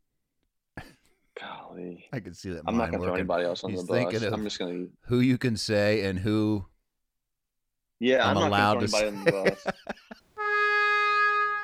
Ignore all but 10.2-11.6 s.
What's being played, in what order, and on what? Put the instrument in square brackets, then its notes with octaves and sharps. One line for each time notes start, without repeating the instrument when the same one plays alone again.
[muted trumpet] G#4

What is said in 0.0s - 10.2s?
golly. I can see that. I'm not gonna throw anybody else on He's the bus. I'm just gonna who you can say and who Yeah, I'm I'm, allowed not to gonna throw anybody the bus.